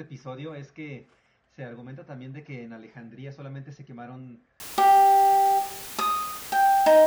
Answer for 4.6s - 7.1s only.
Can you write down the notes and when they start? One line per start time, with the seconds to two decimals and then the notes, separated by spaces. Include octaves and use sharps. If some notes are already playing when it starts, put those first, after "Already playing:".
4.78 G4
5.99 D#6
6.52 G5
6.86 D#4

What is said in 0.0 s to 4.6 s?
episodio es que se argumenta también de que en Alejandría solamente se quemaron